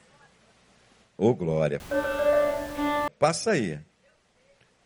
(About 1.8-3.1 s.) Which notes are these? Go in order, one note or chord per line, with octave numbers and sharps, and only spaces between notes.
D4 C#5
C#5
D5
E5
D4